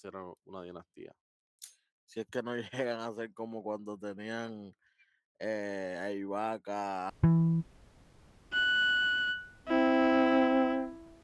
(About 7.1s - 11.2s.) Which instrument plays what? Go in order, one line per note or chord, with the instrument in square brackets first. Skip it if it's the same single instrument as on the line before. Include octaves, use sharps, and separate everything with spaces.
[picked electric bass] E3
[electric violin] F#6
[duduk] C4 [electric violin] E4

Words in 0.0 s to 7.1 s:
ser una dinastía. si es que no llegan a ser como cuando tenían eh, a Ibaka,